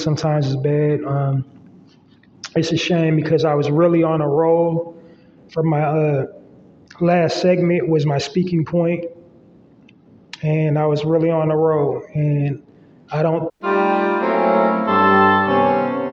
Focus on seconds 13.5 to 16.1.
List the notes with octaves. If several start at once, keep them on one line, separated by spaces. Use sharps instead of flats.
G3 A3 D#4 F4 G4
F#3 A3 A#3 C4 C#4 E4
G2 G3 G4 A4 A5 C6
C3 D#3 B3 C#4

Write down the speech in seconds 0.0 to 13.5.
sometimes it's bad. Um, it's a shame because I was really on a roll. For my uh, last segment was my speaking point, and I was really on a roll. And I don't